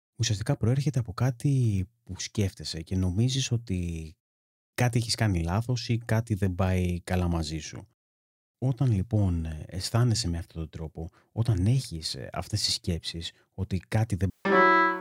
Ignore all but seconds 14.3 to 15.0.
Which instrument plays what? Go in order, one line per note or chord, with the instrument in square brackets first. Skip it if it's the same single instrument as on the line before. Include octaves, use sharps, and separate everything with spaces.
[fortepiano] G3
[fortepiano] F#3 [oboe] E4